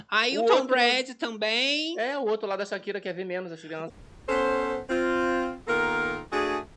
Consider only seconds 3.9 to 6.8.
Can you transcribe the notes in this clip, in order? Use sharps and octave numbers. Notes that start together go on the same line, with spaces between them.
B3 C#4 A4 C5
C4 F4
D#3 A#3 B3 F4 A4 A#4
A3 D4 F#4 G#4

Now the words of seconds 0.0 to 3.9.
Aí o, O Tom outro- Brady também. É, o outro lá da Shakira quer ver menos as crianças.